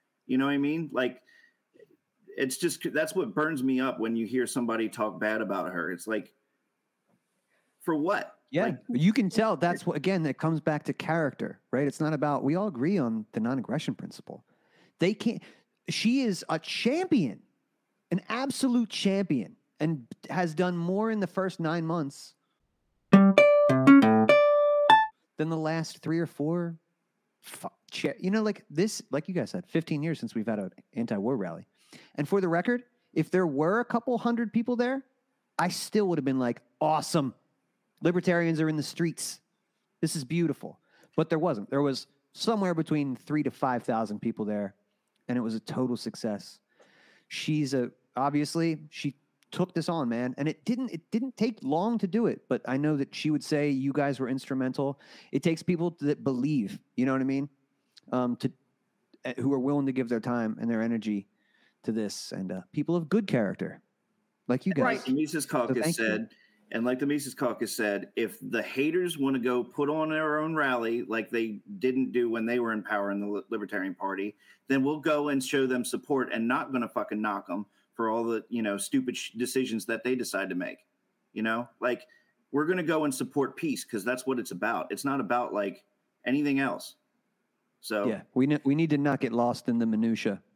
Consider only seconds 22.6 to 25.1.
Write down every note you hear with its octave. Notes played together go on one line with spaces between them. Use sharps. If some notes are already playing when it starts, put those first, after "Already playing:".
G3
D5
C3
C#4
A2
D5
A5